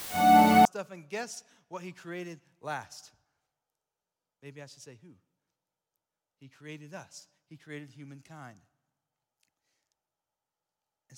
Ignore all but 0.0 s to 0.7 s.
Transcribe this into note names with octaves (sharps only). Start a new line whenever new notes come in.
F#2 D#3 A3 D4 F#5